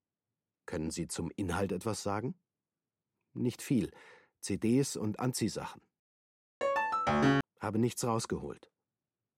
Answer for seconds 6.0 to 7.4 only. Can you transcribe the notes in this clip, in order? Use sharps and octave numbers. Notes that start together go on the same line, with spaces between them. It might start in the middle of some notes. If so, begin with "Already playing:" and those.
C#5
A5
E6
D2
C#3